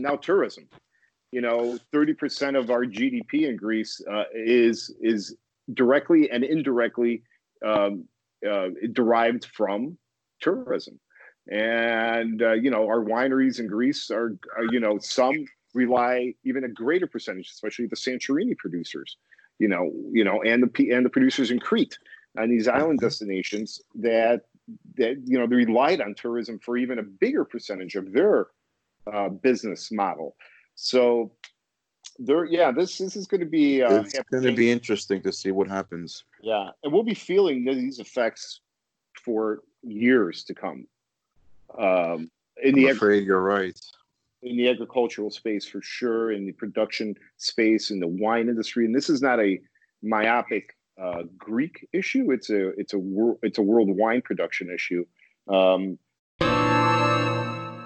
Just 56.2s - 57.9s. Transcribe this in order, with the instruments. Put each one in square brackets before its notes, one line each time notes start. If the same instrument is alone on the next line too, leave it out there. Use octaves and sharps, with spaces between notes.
[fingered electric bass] A#2 E3 [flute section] D4 [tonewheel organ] C5 C#5 [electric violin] E6